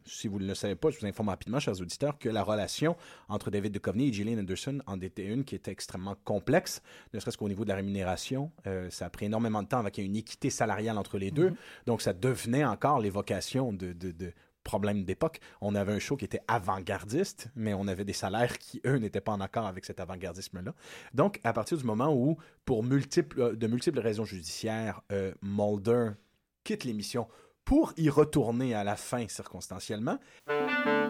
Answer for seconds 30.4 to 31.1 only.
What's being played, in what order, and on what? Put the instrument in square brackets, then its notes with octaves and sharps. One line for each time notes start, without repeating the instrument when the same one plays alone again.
[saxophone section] D3
[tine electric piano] C4
[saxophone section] D4
[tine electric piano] B3
[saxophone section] D3 [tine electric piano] A3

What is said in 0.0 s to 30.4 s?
si vous ne le savez pas, je vous informe rapidement, chers auditeurs, que la relation entre David Duchovny et Gillian Anderson en était une qui était extrêmement complexe, ne serait-ce qu'au niveau de la rémunération. Euh, ça a pris énormément de temps avant qu'il y ait une équité salariale entre les deux. Donc ça devenait encore l'évocation de, de, de problèmes d'époque. On avait un show qui était avant-gardiste, mais on avait des salaires qui, eux, n'étaient pas en accord avec cet avant-gardisme-là. Donc, à partir du moment où, pour multiples, euh, de multiples raisons judiciaires, euh, Mulder quitte l'émission pour y retourner à la fin circonstanciellement,